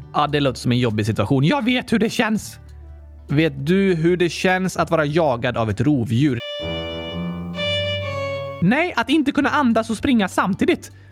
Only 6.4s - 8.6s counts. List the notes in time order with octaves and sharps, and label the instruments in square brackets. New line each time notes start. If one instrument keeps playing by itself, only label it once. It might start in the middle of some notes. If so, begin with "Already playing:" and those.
Already playing: [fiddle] D5
[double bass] E2
F2
[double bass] G2 [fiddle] D5
[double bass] C#3 [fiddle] C#5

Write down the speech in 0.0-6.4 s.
Ja, det låter som en jobbig situation. Jag vet hur det känns. Vet du hur det känns att vara jagad av ett rovdjur?